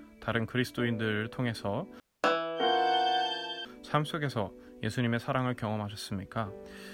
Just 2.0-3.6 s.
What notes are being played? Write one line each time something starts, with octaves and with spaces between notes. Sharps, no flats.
E3
C#4 F4 A#4 F#5 A5 G6